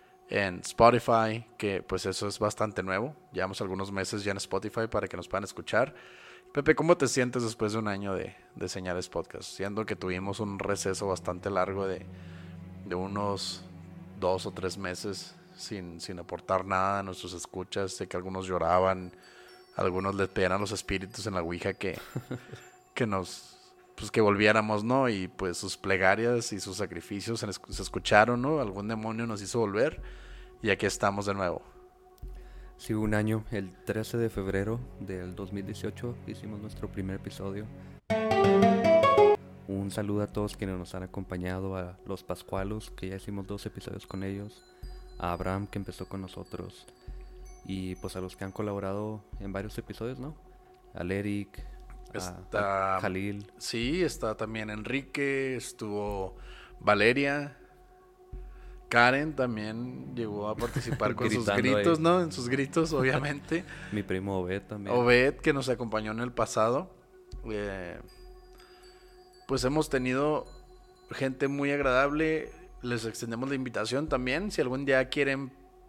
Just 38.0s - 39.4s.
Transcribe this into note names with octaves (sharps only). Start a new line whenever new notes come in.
A3
G4
G3
A#3
E4
C#5
G#4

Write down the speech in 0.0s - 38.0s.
en Spotify, que pues eso es bastante nuevo. Llevamos algunos meses ya en Spotify para que nos puedan escuchar. Pepe, ¿cómo te sientes después de un año de, Señales Podcast? Siendo que tuvimos un receso bastante largo de, de unos dos o tres meses sin, sin aportar nada a nuestros escuchas. Sé que algunos lloraban, algunos les pedían a los espíritus en la Ouija que, que nos pues que volviéramos, ¿no? Y pues sus plegarias y sus sacrificios se, escucharon, ¿no? Algún demonio nos hizo volver y aquí estamos de nuevo. Sí, un año, el 13 de febrero del 2018 hicimos nuestro primer episodio.